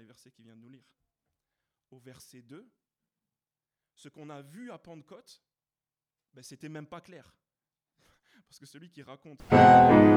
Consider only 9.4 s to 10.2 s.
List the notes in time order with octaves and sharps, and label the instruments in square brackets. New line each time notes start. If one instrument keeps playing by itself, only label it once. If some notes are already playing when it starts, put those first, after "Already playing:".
[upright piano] E2 B2 G#3 C4 [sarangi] F#5
[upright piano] G#2 F3 G#3 B3 D#4